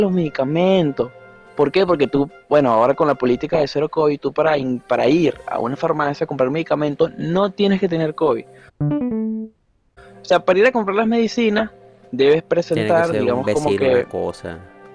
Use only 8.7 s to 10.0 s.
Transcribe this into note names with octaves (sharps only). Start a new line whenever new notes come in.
D3
D4
B3
A3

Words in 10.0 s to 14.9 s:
O sea, para ir a comprar las medicinas debes Tiene que presentar, ser un digamos, como vecino, que... cosa.